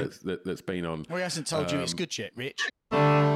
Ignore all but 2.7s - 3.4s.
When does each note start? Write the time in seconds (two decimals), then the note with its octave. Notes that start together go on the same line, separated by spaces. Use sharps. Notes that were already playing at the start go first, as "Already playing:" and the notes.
2.92 D3 G3 A3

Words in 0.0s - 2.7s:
That's, that, that's been on. Well, he hasn't told you it's Um, good yet, Rich.